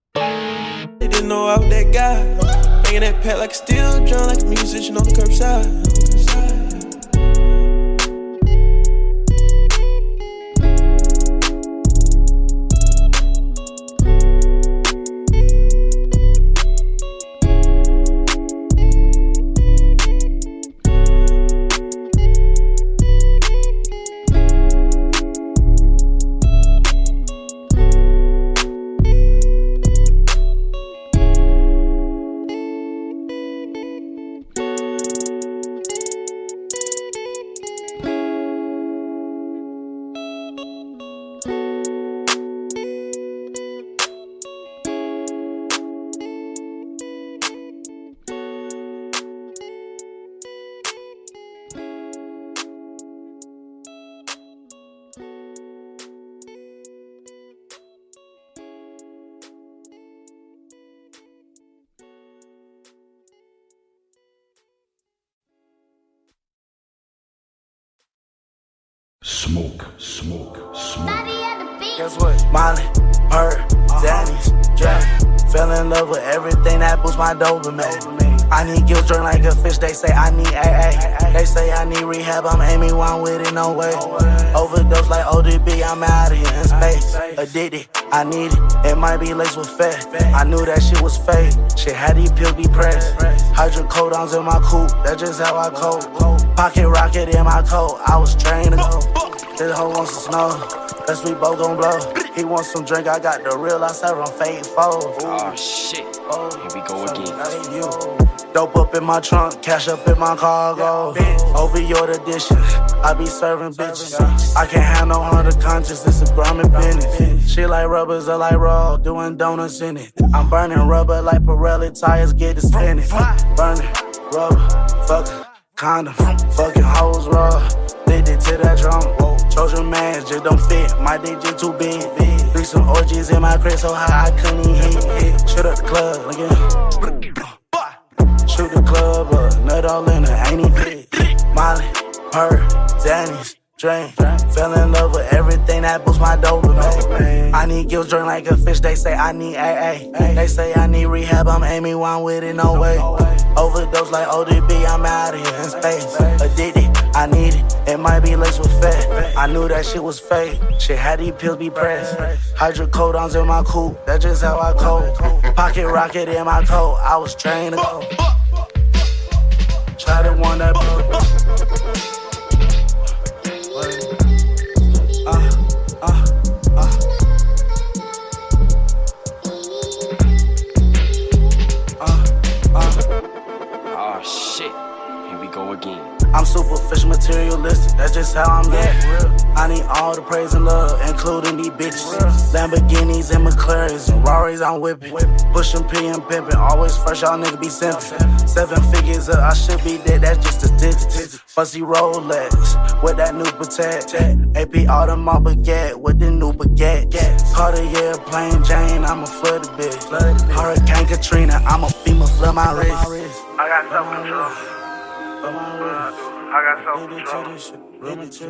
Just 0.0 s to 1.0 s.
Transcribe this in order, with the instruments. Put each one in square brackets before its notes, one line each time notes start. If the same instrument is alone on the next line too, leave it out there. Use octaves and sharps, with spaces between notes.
[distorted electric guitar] D#3 G#3 [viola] A3 A#4 [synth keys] A4 G#5 [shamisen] D5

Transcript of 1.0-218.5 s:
They didn't know I was that guy. Banging that pet like a steel drum, like a musician on the curbside. My dopamine. I need guilt drink like a fish, they say I need AA. They say I need rehab, I'm aiming one with it, no way. Overdose like ODB, I'm out of here in space. Addicted, I need it, it might be laced with fat. I knew that shit was fake, shit had these pills be pressed. Hydrocodones in my coupe, that's just how I cope. Pocket rocket in my coat, I was trained to go. This hoe wants some snow. Guess we both gon' blow. He wants some drink, I got the real, I serve him fake foes. Oh shit. Oh, Here we go again. Dope up in my trunk, cash up in my cargo. Over your addiction, I be serving bitches. I can't have no under conscience, it's a grimy business. Shit like rubbers are like raw, doing donuts in it. I'm burning rubber like Pirelli tires, get it spinning. Burning rubber, fuck condom, fucking hoes raw. Addicted to that drum. Trojan man just don't fit, my dick just too big. Three some orgies in my crib so high I couldn't even hit. Shoot up the club again. Shoot the club up, nut all in it, ain't even fit. Molly, her, Xannies, drink. Fell in love with everything that boosts my dopamine. I need gills drink like a fish, they say I need AA. They say I need rehab, I'm aiming one with it, no way. Overdose like ODB, I'm out of here in space. Addicted, I need it, it might be laced with fat. I knew that shit was fake, shit had these pills be pressed. Hydrocodones in my coupe, that's just how I cope. Pocket rocket in my coat, I was trained to go. Try to one that superficial materialistic, that's just how I'm at. I need all the praise and love, including these bitches. Lamborghinis and McLarens and Rarys I'm whipping. Pushing P and pimping, always fresh, y'all nigga be simping. Seven figures up, I should be dead, that's just statistics. Fuzzy Rolex with that new Patek. AP Audemars Baguette with the new baguette. Cartier plain Jane, I'm a flooded bitch. Hurricane Katrina, I'm a female, flood my wrist. I got self control. I got self control.